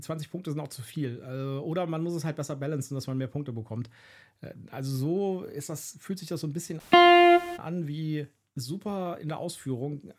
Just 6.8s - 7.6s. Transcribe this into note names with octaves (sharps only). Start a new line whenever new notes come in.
F4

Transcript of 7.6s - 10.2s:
an wie super in der Ausführung,